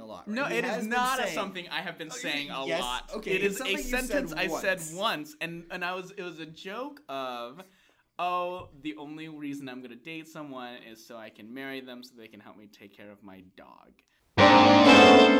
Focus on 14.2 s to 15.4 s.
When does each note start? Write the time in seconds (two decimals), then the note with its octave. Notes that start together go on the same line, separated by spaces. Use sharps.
14.38 G#2 A#3 C4 D4
14.84 A3 B3 C#4 A4 C5